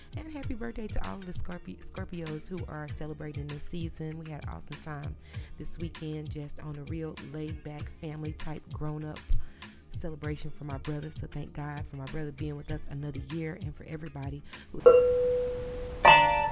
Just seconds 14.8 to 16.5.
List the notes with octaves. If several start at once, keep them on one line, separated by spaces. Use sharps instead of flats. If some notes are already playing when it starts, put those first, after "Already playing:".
B4
D5 F5 A5 A#5